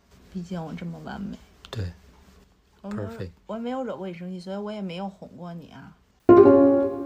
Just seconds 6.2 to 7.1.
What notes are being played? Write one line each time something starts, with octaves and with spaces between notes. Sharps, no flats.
F4
G4
C#4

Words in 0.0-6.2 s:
毕竟我这么完美，对，Perfect 我没有惹过你生气，所以我也没有哄过你啊。